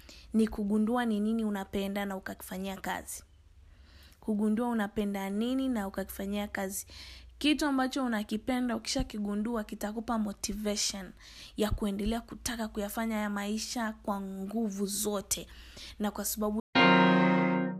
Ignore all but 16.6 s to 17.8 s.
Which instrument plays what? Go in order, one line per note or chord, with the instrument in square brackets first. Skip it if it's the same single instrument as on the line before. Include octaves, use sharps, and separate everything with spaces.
[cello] D#3 F#3 [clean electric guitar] C4 F4 A#4